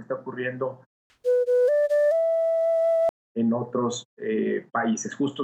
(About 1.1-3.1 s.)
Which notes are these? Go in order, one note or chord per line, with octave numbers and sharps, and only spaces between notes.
B4
B4
D5
D5
E5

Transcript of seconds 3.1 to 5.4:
en otros eh, países. Justo